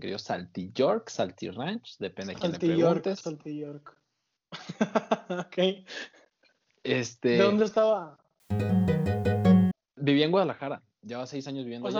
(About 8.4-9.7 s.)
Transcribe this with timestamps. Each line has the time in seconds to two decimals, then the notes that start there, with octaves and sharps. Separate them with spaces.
8.50 G#2
8.59 B4 D#5
8.69 F#3
8.88 D#3 B4 D#5
9.06 G#2 B4 D#5
9.25 G#2 B4 D#5
9.44 F#3 A#4 C#5